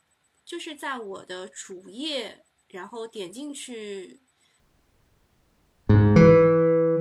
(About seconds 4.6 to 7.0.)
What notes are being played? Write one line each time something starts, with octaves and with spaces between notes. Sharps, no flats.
G#2
E3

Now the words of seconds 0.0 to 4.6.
就是在我的主页，然后点进去，